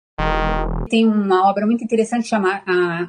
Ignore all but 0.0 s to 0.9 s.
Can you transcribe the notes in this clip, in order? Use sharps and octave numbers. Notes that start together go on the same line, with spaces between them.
E1 D#3